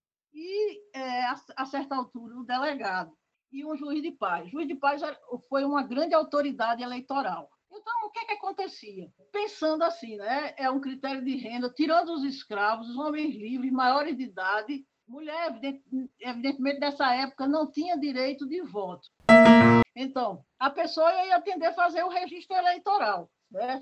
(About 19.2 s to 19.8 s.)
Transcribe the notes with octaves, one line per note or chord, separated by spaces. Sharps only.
A#3 E5
A#3
A#2